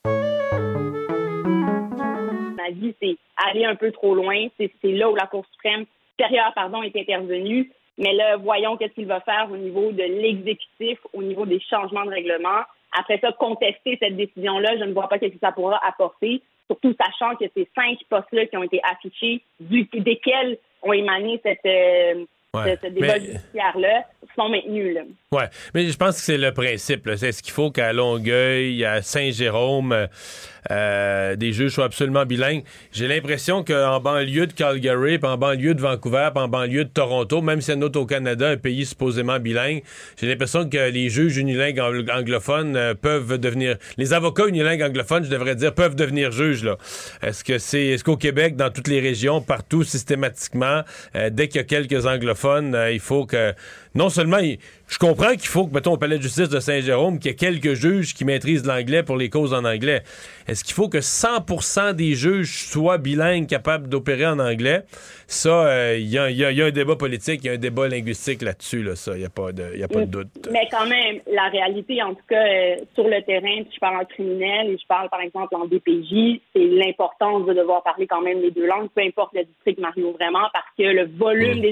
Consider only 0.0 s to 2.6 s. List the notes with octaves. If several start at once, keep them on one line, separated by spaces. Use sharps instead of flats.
A2 C#5
D5
C#5
G#2
A4
D3 G#4
A4
E3 A4
G#4
F#3 E4
C#4
G#3
B3
C#4
A3
G#3 A4
A3 F#4